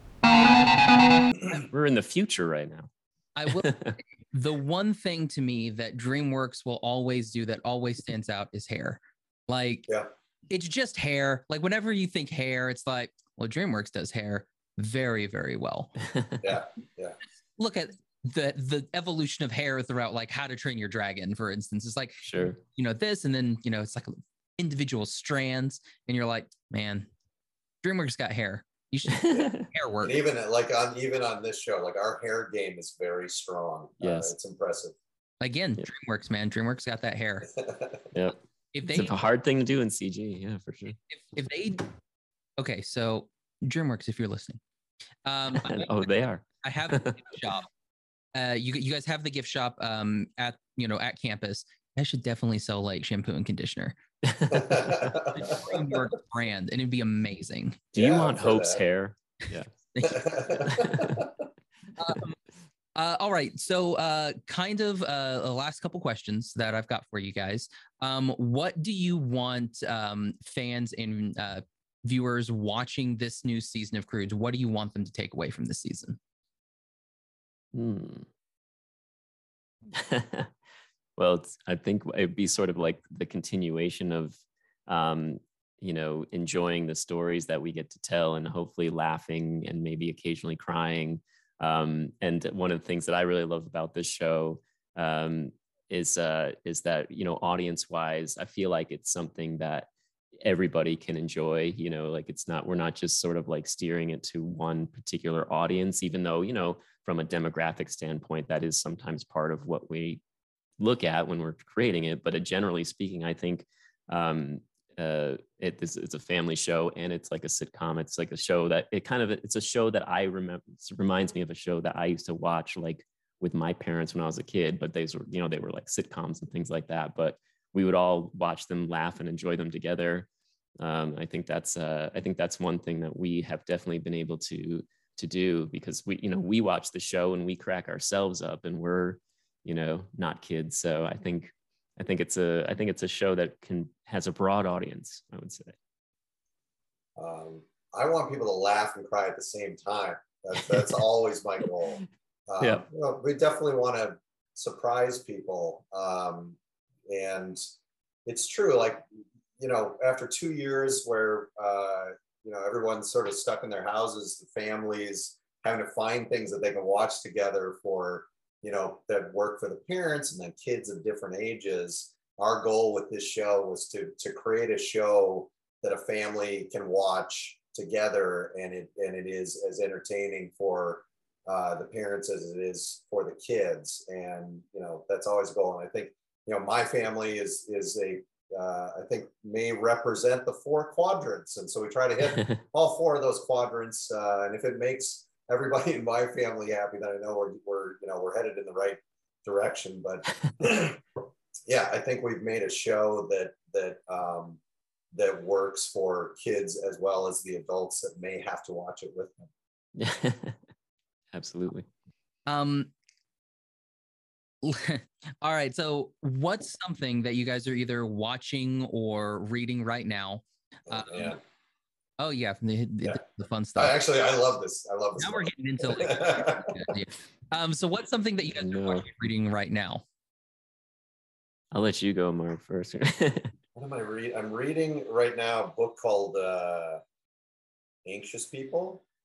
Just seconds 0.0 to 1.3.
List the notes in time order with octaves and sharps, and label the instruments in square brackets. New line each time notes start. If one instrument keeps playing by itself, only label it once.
[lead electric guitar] D#3 [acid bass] A#3
[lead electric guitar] D3
[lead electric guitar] C#3 [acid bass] B3
[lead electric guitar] D3
C3
C#3
[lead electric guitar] C#3 [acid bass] B3
[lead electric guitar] D#3
E3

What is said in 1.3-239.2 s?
we're in the future right now. I will. the one thing to me that DreamWorks will always do that always stands out is hair. Like, Yeah. it's just hair. Like, whenever you think hair, it's like, well, DreamWorks does hair very, very well. Yeah, Look at the the evolution of hair throughout, like How to Train Your Dragon, for instance. It's like sure. you know this, and then you know it's like individual strands, and you're like, man, DreamWorks got hair. You should hair work. and even like on even on this show, like our hair game is very strong. Yes. uh, it's impressive. Again, Yeah. DreamWorks, man, DreamWorks got that hair. Yeah. If It's a hard thing to do in CG. Yeah, for sure. if, if they okay so dreamworks if you're listening um oh, they are. I have a gift shop uh you, you guys have the gift shop um at you know at campus i should definitely sell like shampoo and conditioner Dreamworks brand and it'd be amazing Do you Yeah, want Hope's that. hair? um, uh, all right so uh kind of uh the last couple questions that i've got for you guys um what do you want um fans and uh viewers watching this new season of croods what do you want them to take away from this season Hmm. well, I think it'd be sort of like the continuation of, um, you know, enjoying the stories that we get to tell and hopefully laughing and maybe occasionally crying. Um, and one of the things that I really love about this show um, is uh, is that you know, audience wise, I feel like it's something that everybody can enjoy you know like it's not we're not just sort of like steering it to one particular audience even though you know from a demographic standpoint that is sometimes part of what we look at when we're creating it but uh, generally speaking i think um uh it is it's a family show and it's like a sitcom. It's like a show that it kind of it's a show that i remember reminds me of a show that i used to watch like with my parents when i was a kid but these were you know they were like sitcoms and things like that but we would all watch them laugh and enjoy them together. Um, i think that's uh, i think that's one thing that we have definitely been able to to do because we you know we watch the show and we crack ourselves up and we're you know not kids so i think i think it's a i think it's a show that can has a broad audience i would say um, I want people to laugh and cry at the same time. That's, that's always my goal. Um, Yeah. you know, we definitely want to surprise people. Um, and it's true, like, you know, after two years where, uh, you know, everyone's sort of stuck in their houses, the families having to find things that they can watch together for, you know, that work for the parents and then kids of different ages. Our goal with this show was to, to create a show that a family can watch together and it and it is as entertaining for uh, the parents as it is for the kids and you know that's always a goal and i think you know my family is is a uh, i think may represent the four quadrants and so we try to hit all four of those quadrants uh, and if it makes everybody in my family happy that i know we're, we're you know we're headed in the right direction but yeah i think we've made a show that that um, that works for kids as well as the adults that may have to watch it with them. Yeah, absolutely Um. all right. So, what's something that you guys are either watching or reading right now? Um, yeah. Oh yeah, from the the, Yeah. the fun I stuff. actually, I love this. I love this. now we're getting into like, um. So, what's something that you guys are No. watching, reading right now? i'll let you go mark first what am I reading? I'm reading right now a book called uh, Anxious People.